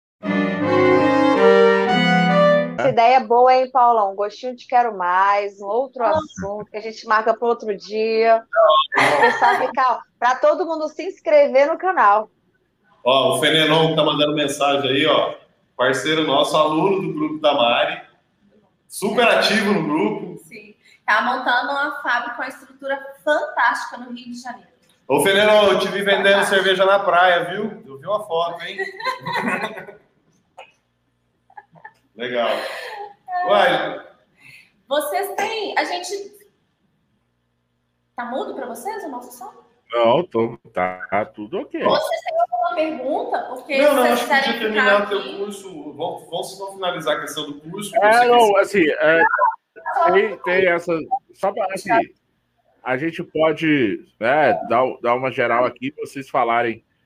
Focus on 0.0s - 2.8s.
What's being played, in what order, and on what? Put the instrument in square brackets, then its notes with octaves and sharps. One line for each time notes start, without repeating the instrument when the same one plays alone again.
[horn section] F#2 D#5 [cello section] F3 G3 D4
[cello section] G#2 D#3 F#4 [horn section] C#4 C5
[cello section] D#4
[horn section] G3 [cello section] A#4
[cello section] F3 G#3 B3 [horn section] F#5
[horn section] D5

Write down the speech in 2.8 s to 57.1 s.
essa ideia boa, hein, Paulão? Um gostinho de quero mais, um outro assunto que a gente marca para outro dia. Para todo mundo se inscrever no canal. Ó, o Fenenon tá mandando mensagem aí, ó. Parceiro nosso, aluno do grupo da Mari. Super ativo no grupo. Sim. Tá montando uma fábrica com uma estrutura fantástica no Rio de Janeiro. Ô, Fenenon, eu te vi vendendo cerveja na praia, viu? Eu vi uma foto, hein? Legal. Uai. Vocês têm. A gente. Tá mudo para vocês o nosso som? Não, tô, tá tudo ok. Vocês têm alguma pergunta? Porque não, não, acho que podia terminar o teu curso. Vamos, vamos finalizar a questão do curso. É, não, assim, é, tem, tem essa. Só para assim, a gente pode né, dar, dar uma geral aqui para vocês falarem